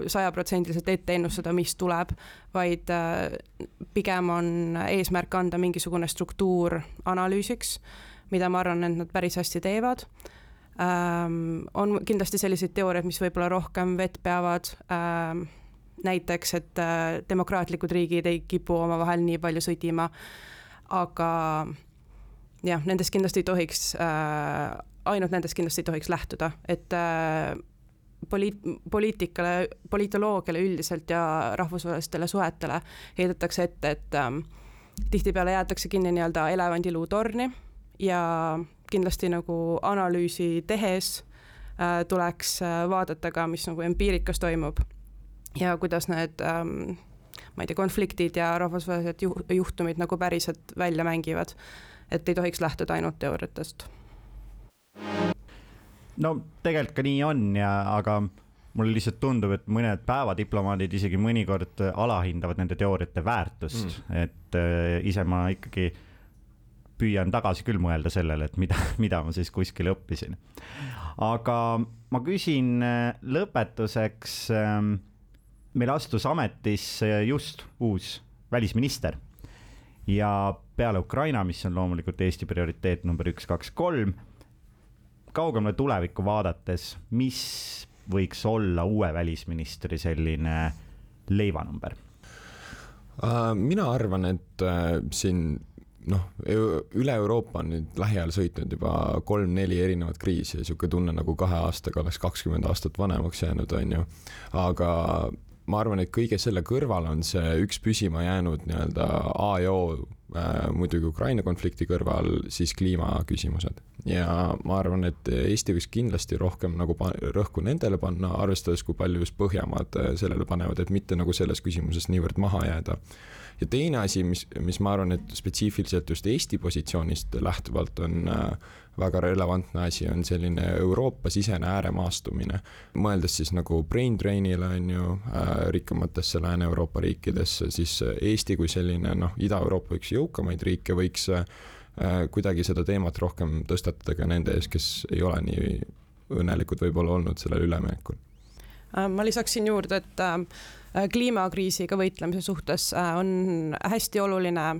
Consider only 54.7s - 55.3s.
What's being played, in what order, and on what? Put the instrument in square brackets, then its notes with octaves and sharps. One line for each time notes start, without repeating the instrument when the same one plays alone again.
[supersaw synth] G2 F3 G#3 D#4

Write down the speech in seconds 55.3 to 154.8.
no tegelikult ka nii on ja, aga mulle lihtsalt tundub, et mõned päevadiplomaadid isegi mõnikord alahindavad nende teooriate väärtust mm., et äh, ise ma ikkagi püüan tagasi küll mõelda sellele, et mida, mida ma siis kuskil õppisin. aga ma küsin äh, lõpetuseks äh, meil astus ametisse just uus välisminister ja peale Ukraina, mis on loomulikult Eesti prioriteet number üks, kaks, kolm, kaugemale tulevikku vaadates, mis võiks olla uue välisministri selline leivanumber? Äh, mina arvan, et äh, siin noh, üle Euroopa on nüüd lähiajal sõitnud juba kolm-neli erinevat kriisi ja niisugune tunne nagu kahe aastaga oleks kakskümmend aastat vanemaks jäänud, on ju. aga ma arvan, et kõige selle kõrval on see üks püsima jäänud nii-öelda A ja O muidugi Ukraina konflikti kõrval siis kliimaküsimused. ja ma arvan, et Eesti võiks kindlasti rohkem nagu rõhku nendele panna, arvestades, kui palju just Põhjamaad äh, sellele panevad, et mitte nagu selles küsimuses niivõrd maha jääda ja teine asi, mis, mis ma arvan, et spetsiifiliselt just Eesti positsioonist lähtuvalt on äh, väga relevantne asi, on selline Euroopa-sisene ääremaastumine. mõeldes siis nagu brain drain'ile on ju äh, rikkamatesse Lääne-Euroopa riikidesse, siis Eesti kui selline noh, Ida-Euroopa üks jõukamaid riike võiks äh, kuidagi seda teemat rohkem tõstatada ka nende ees, kes ei ole nii õnnelikud võib-olla olnud sellel üleminekul ma lisaksin juurde, et Äh, kliimakriisiga võitlemise suhtes äh, on hästi oluline